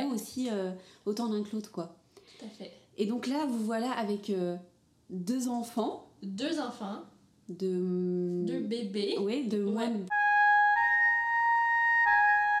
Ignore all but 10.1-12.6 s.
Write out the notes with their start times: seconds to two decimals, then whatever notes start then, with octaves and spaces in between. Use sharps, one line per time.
10.11 G#5
10.76 A#5
12.06 G#5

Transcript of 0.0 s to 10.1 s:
aussi, euh, autant l'un que l'autre quoi. Tout à fait. Et donc là, vous voilà avec deux enfants Deux enfants, de. deux bébés. Ouais, de moins, Ouais.